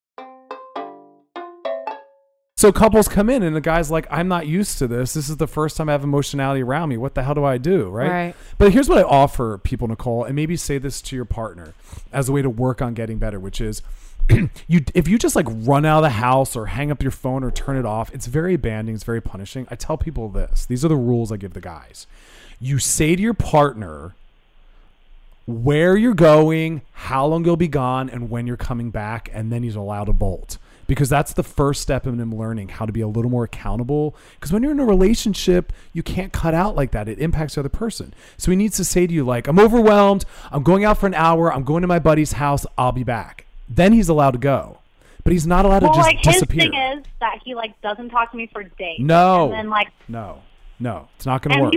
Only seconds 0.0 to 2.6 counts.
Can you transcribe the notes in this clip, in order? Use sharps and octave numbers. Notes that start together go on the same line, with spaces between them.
C4
C5
D3 G3 F4
F4 F#4
C4 C#5 E5
C#5 A5